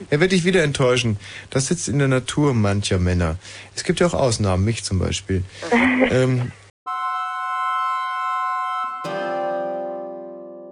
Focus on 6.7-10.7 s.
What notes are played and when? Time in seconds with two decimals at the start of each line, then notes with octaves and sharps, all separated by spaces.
6.87 F#5 C6 E6
9.04 F3 G3 C4